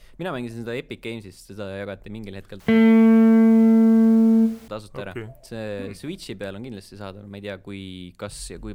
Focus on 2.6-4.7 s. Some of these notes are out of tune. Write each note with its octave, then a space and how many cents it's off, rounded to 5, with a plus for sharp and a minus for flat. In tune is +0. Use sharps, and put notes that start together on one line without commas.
A3 +35